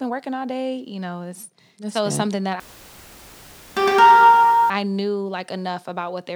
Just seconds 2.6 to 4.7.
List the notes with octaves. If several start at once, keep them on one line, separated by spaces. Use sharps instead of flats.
G4
G4
A#4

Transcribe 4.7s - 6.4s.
I knew like enough about what they